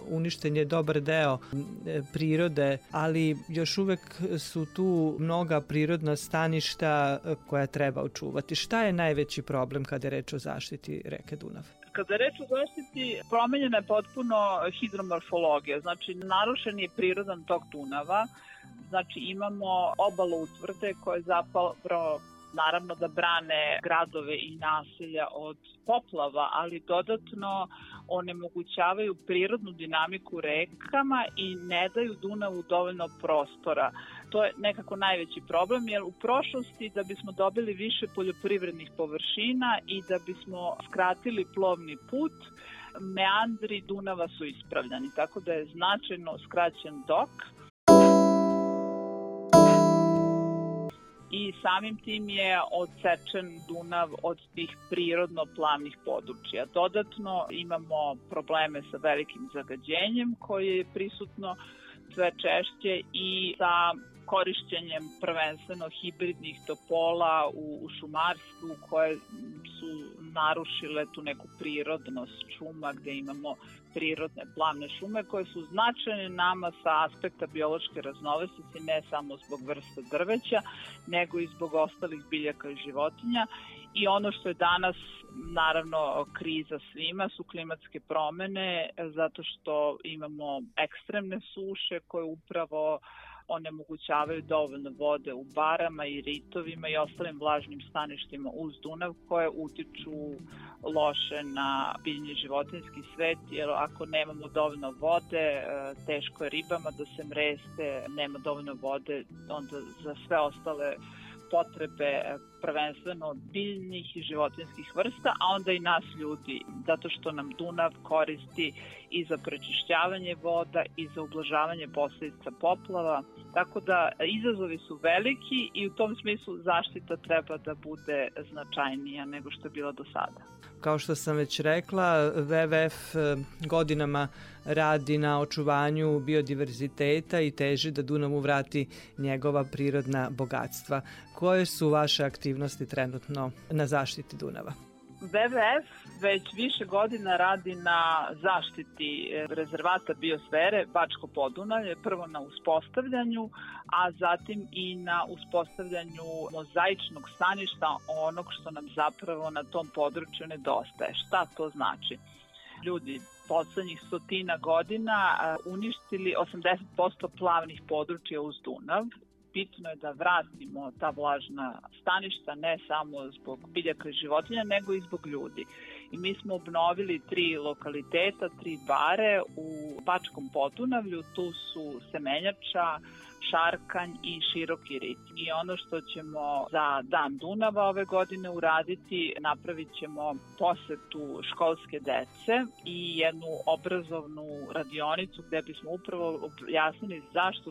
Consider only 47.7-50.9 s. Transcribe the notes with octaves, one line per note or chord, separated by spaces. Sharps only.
G3 C#4 E4 G4 B4
E3 G3 D4 E4 A4 D5